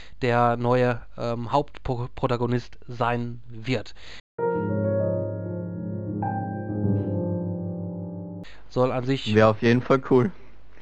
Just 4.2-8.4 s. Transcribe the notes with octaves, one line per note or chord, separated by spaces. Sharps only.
F3 A#4
G#2
G#2 C#5
F3 C#5
F3 D#5
F3
F3
F3
F3
G#2
F3
G#2
G#2 G5
G#2
F3
G#2
G2
F3
F3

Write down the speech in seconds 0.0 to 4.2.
der neue ähm, Hauptprotagonist sein wird.